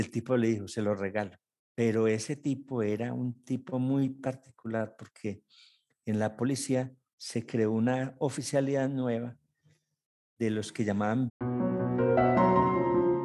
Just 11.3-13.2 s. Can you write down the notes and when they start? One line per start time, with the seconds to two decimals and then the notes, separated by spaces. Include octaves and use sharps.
11.41 B2
11.60 F#3
11.79 B2
11.98 B2 A#4 C5
12.17 B2 E5 F#5
12.36 F#3 A#5 C6
12.56 C#3 A#5 C6
12.75 F3
12.94 F3